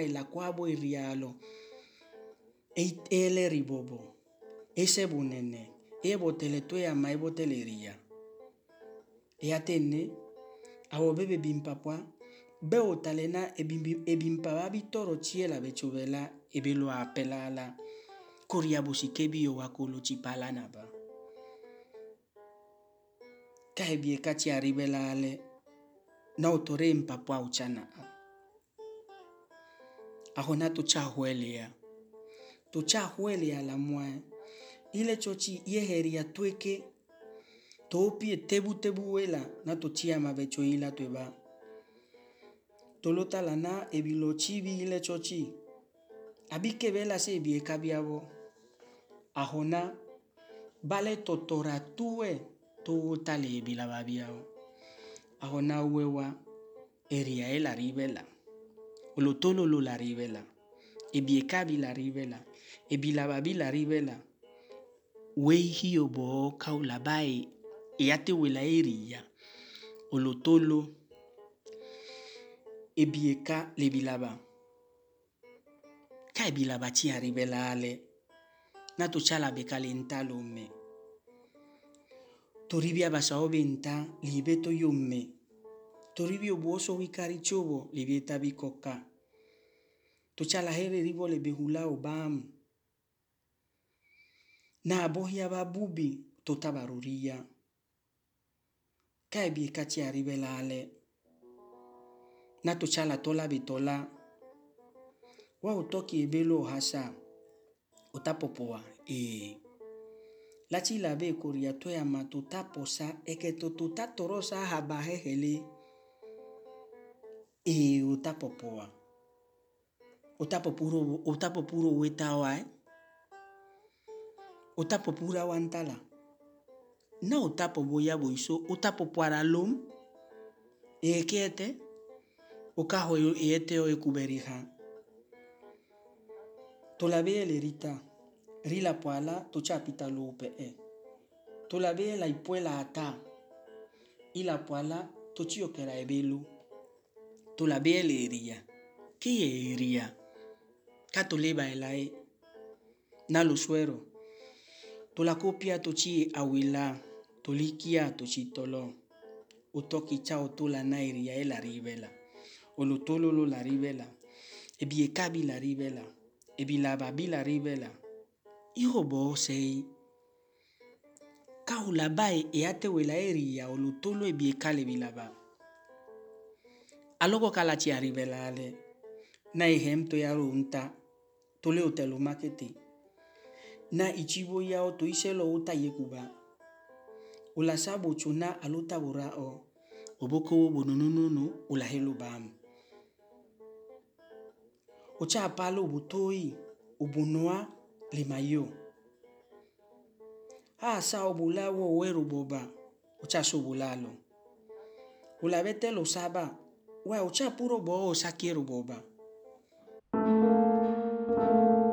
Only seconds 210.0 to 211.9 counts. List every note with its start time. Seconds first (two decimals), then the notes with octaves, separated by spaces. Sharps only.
210.13 A3
210.41 A#3
211.29 A#3
211.37 A3
211.46 A#3